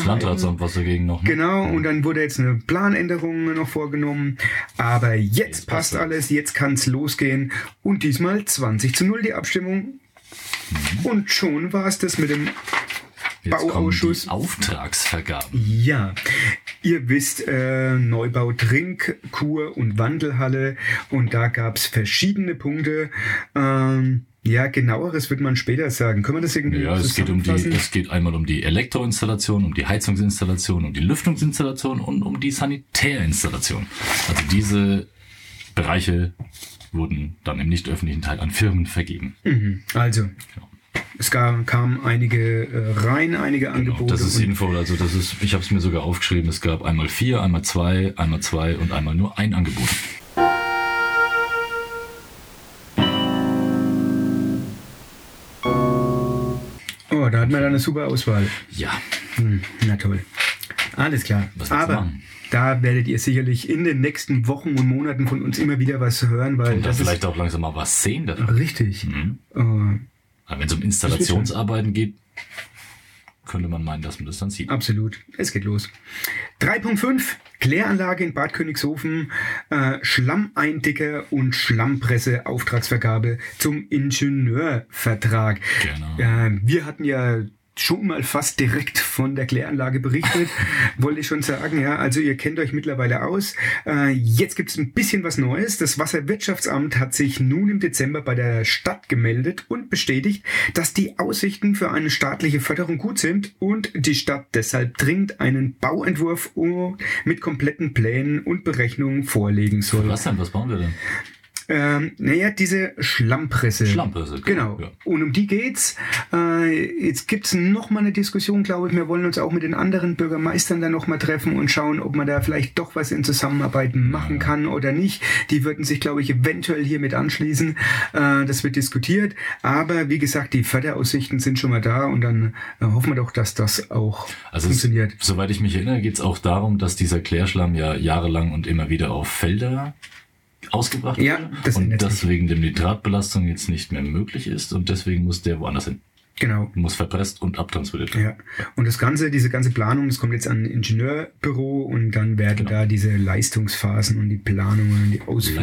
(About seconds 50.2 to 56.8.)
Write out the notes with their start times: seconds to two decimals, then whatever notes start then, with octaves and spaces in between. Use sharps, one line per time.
50.37 F4 A#4 G5
52.98 G#2 C3 F#3 C4 D5 B5
55.63 C#2 B2 C#6